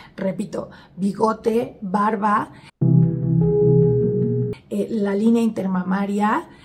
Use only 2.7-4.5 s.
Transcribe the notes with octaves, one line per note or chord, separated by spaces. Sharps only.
C3 E3 G3
C#2
C3 E3 G3
C#2 G#4
C3 E3 G3
B2
F#3 A#3
B2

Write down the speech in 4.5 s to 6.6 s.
eh, la línea intermamaria,